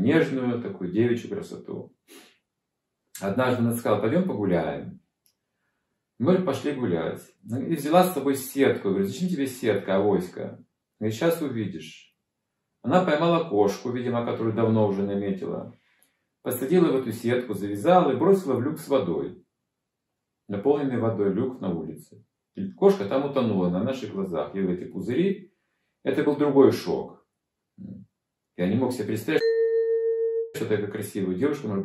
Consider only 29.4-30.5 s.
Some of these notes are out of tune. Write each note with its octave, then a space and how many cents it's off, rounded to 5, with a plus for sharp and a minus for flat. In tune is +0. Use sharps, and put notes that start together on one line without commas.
A#4 -45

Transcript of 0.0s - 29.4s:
нежную, такую девичью красоту. Однажды она сказала, пойдем погуляем. Мы пошли гулять. И взяла с собой сетку. Я говорю, зачем тебе сетка, авоська? Говорит, сейчас увидишь. Она поймала кошку, видимо, которую давно уже наметила. Посадила в эту сетку, завязала и бросила в люк с водой. Наполненный водой люк на улице. И кошка там утонула на наших глазах. И в эти пузыри. Это был другой шок. Я не мог себе представить,